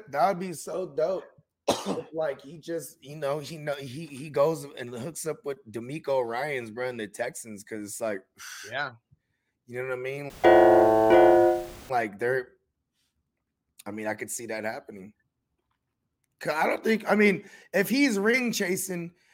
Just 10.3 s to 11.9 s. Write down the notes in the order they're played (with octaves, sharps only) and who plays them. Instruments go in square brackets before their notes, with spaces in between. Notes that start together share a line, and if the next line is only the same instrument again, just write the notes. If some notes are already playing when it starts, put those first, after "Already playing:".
[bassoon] A2 [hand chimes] F4 C5 D#5 F#5
[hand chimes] F4 C5 D#5 F#5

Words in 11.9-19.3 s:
Like they're, I mean, I could see that happening. Cause I don't think, I mean, if he's ring chasing,